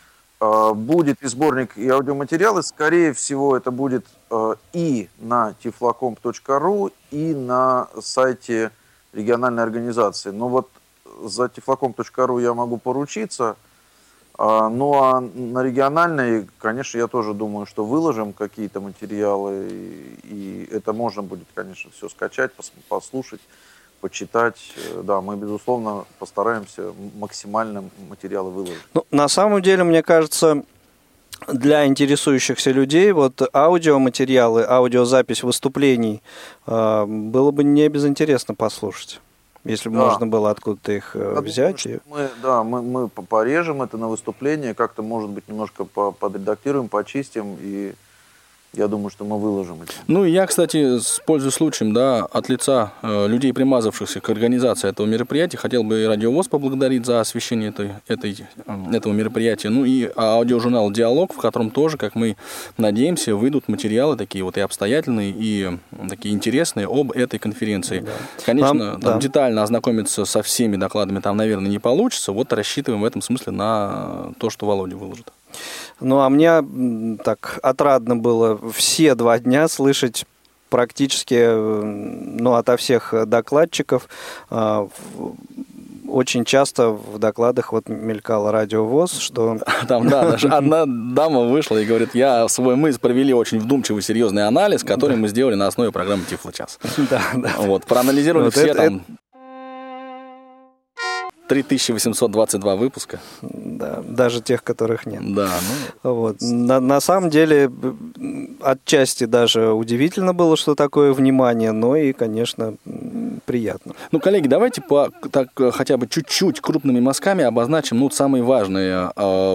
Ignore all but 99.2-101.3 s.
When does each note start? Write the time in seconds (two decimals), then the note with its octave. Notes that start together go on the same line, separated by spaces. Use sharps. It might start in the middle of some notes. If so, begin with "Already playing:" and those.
99.39 C4
100.98 F#4 A#4 C6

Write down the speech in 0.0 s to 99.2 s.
А, Будет и сборник, и аудиоматериалы. Скорее всего, это будет э, и на tiflocomp.ru, и на сайте региональной организации. Но вот за tiflocomp.ru я могу поручиться. А, Ну а на региональной, конечно, я тоже думаю, что выложим какие-то материалы, и, это можно будет, конечно, все скачать, пос- послушать, почитать. Э, Да, мы, безусловно, постараемся максимально материалы выложить. Ну, на самом деле, мне кажется, для интересующихся людей вот аудиоматериалы, аудиозапись выступлений э, было бы не безинтересно послушать, если бы Да. можно было откуда-то их э, Я думаю, взять. что и- мы, да, мы, мы по- порежем это на выступление, как-то, может быть, немножко по- подредактируем, почистим, и я думаю, что мы выложим это. Ну, и я, кстати, с пользуясь случаем, да, от лица э, людей, примазавшихся к организации этого мероприятия, хотел бы и Радиовоз поблагодарить за освещение этой, этой, э, этого мероприятия. Ну и аудиожурнал «Диалог», в котором тоже, как мы надеемся, выйдут материалы такие вот и обстоятельные, и такие интересные об этой конференции. Конечно, Нам- там да. детально ознакомиться со всеми докладами там, наверное, не получится. Вот рассчитываем в этом смысле на то, что Володя выложит. Ну, а мне так отрадно было все два дня слышать практически, э, ну, ото всех докладчиков. в- Очень часто в докладах вот мелькало радиовоз, что Там, да, даже одна дама вышла и говорит, я свой мы провели очень вдумчивый, серьезный анализ, который мы сделали на основе программы Тифлочас. да, да, Вот, проанализировали Вот все это- там